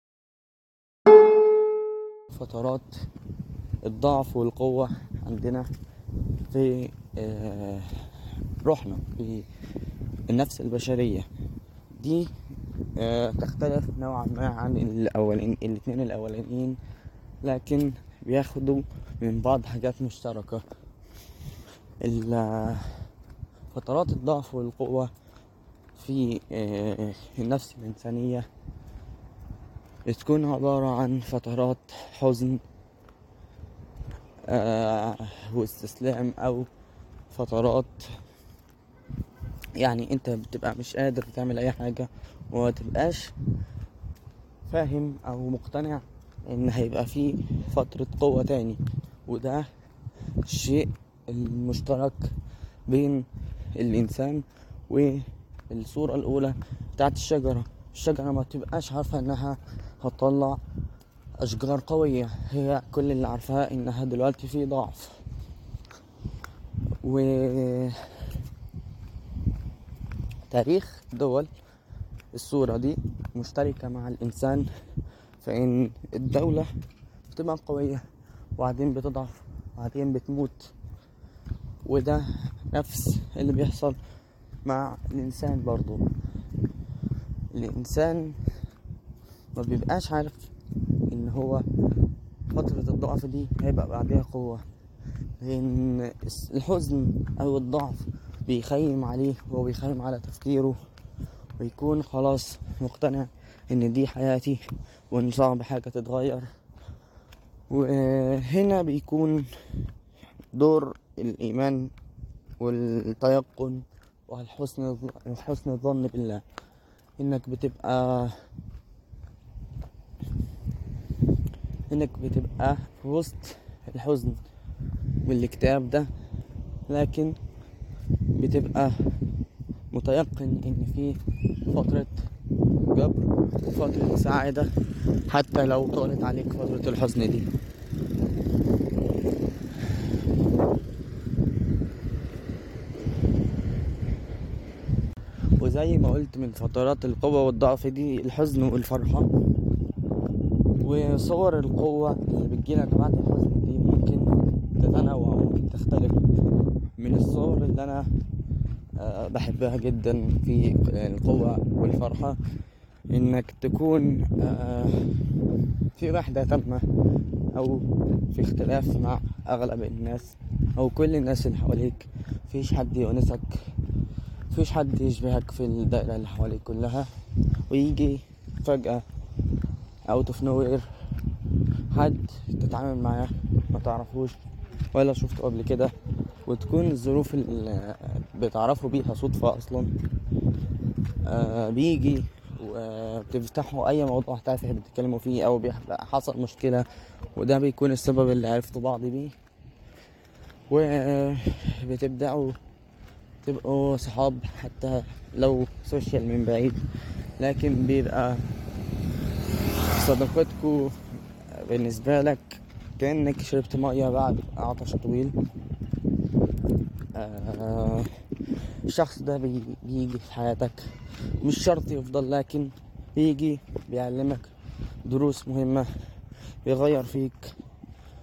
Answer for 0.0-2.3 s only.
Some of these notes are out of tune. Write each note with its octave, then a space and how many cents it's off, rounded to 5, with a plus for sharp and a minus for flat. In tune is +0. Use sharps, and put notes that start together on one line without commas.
A4 -45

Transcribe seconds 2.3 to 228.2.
فترات الضعف والقوة عندنا في آه روحنا في النفس البشرية. دي تختلف نوعا ما عن الأولين الاتنين الأولانيين لكن بياخدوا من بعض حاجات مشتركة. فترات الضعف والقوة في آه النفس الإنسانية بتكون عبارة عن فترات حزن آه واستسلام أو فترات يعني انت بتبقى مش قادر تعمل اي حاجة وما تبقاش فاهم أو مقتنع ان هيبقى في فترة قوة تاني. وده الشيء المشترك بين الانسان والصورة الاولى بتاعت الشجرة. الشجرة ما تبقاش عارفة انها هتطلع اشجار قوية. هي كل اللي عارفاه انها دلوقتي في ضعف. و تاريخ دول الصورة دي مشتركة مع الإنسان فإن الدولة بتبقى قوية وبعدين بتضعف وبعدين بتموت وده نفس اللي بيحصل مع الإنسان برضو الإنسان ما بيبقاش عارف إن هو فترة الضعف دي هيبقى بعدها قوة لأن الحزن أو الضعف بيخيم عليه وبيخيم على تفكيره ويكون خلاص مقتنع إن دي حياتي وإن صعب حاجة تتغير. وهنا بيكون دور الإيمان والتيقن وحسن الظن بالله. إنك بتبقى إنك بتبقى في وسط الحزن والاكتئاب ده. لكن بتبقى متيقن إن في فترة جبر وفترة سعادة حتى لو طالت عليك فترة الحزن دي. وزي ما قلت من فترات القوة والضعف دي الحزن والفرحة وصور القوة اللي بتجيلك بعد الحزن دي ممكن تتنوع ممكن تختلف من الصور اللي أنا بحبها جدا في القوة والفرحة إنك تكون آه، في وحدة تامة أو في اختلاف مع أغلب الناس أو كل الناس اللي حواليك. مفيش حد يونسك مفيش حد يشبهك في الدائرة اللي حواليك كلها. ويجي فجأة out of nowhere حد تتعامل معاه ما تعرفوش ولا شفته قبل كده. وتكون الظروف بتعرفوا بيها صدفة أصلا. آه بيجي وبتفتحوا أي موضوع تافه بتتكلموا فيه أو حصل مشكلة وده بيكون السبب اللي عرفتوا بعض بيه. وبتبدأوا تبقوا صحاب حتى لو social من بعيد لكن بيبقى صداقتكو بالنسبة لك كأنك شربت مية بعد عطش طويل. آه الشخص ده بي- بيجي في حياتك. مش شرط يفضل لكن بيجي بيعلمك دروس مهمة بيغير فيك